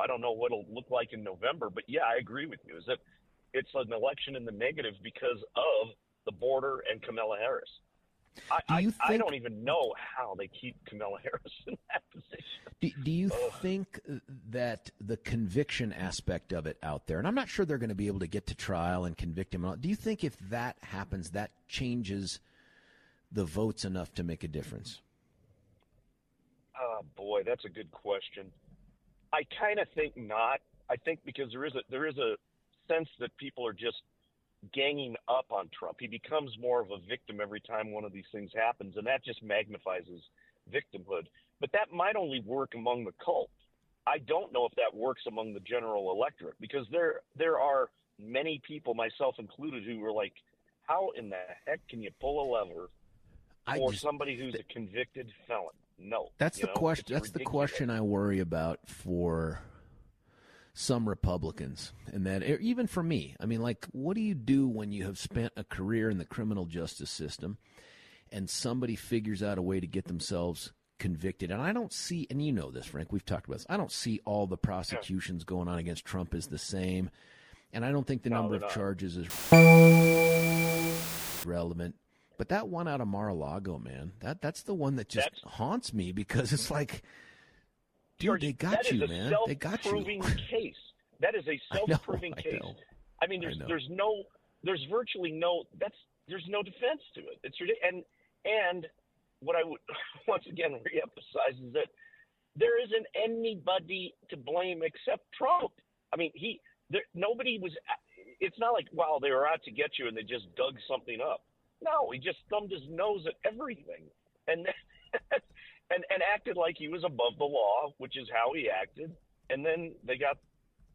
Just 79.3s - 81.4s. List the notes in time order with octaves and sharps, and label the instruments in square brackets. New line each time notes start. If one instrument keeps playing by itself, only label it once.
[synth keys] E3 D7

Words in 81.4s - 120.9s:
relevant. But that one out of Mar-a-Lago, man, that that's the one that just that's, haunts me because it's like, dude, they got you, man. They got you. case. That is a self-proving I know, case. I, I mean, there's I there's no there's virtually no that's there's no defense to it. It's and and what I would once again reemphasize is that there isn't anybody to blame except Trump. I mean, he there, nobody was. It's not like wow they were out to get you and they just dug something up. No, he just thumbed his nose at everything and and and acted like he was above the law, which is how he acted. And then they got